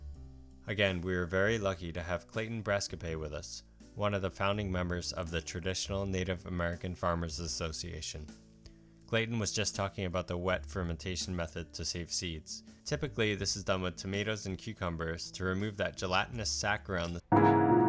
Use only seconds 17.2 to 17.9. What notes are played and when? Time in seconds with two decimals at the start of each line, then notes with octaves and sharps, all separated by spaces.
17.32 G#2 C#3 E3 A#3 E4 G#4
17.70 A#2